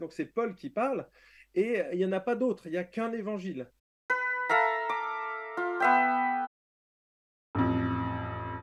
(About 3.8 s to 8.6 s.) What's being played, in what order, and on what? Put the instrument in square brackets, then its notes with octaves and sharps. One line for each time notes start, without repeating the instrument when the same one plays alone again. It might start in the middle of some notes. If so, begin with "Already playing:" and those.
[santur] B4
A4 E5 F5 A#5
D6
F4
B3 E5 G5
[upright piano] A1 F2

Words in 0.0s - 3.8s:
Donc c'est Paul qui parle, et il n'y en a pas d'autre, il n'y a qu'un évangile.